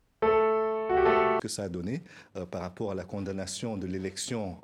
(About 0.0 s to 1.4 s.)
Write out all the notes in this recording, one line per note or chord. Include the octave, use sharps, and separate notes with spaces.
A3 A4
F#4
G4
A3 A4